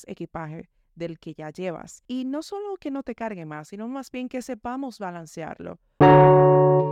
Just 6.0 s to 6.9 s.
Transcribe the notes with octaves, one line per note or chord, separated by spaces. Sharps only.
D3 F#4 C#5 A#5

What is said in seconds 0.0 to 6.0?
equipaje del que ya llevas. Y no solo que no te cargue más, sino más bien que sepamos balancearlo,